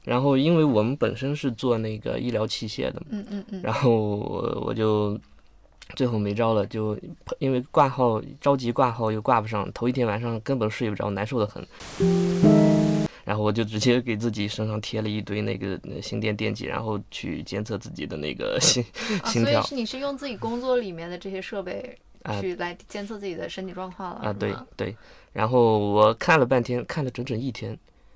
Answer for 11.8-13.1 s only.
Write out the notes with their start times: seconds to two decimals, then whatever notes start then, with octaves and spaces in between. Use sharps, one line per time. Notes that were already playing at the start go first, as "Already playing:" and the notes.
12.00 F3 G4
12.43 D#3 G#3 D#4 A4 E5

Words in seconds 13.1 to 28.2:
然后我就直接给自己身上贴了一堆那个心电电极，然后去监测自己的那个心心跳。所以是你是用自己工作里面的这些设备。去来监测自己的身体状况了啊！对对，然后我看了半天，看了整整一天，